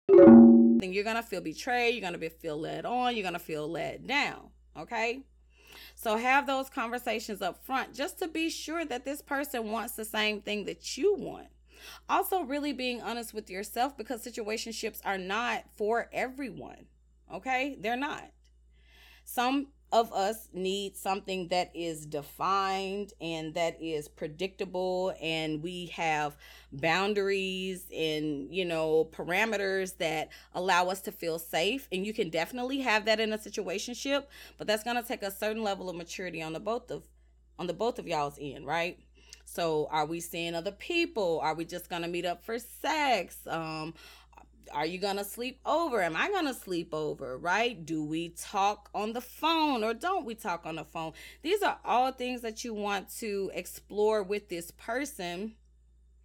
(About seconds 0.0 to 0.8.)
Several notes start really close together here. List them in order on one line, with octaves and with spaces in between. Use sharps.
G4 F4 C#5 E4 A#3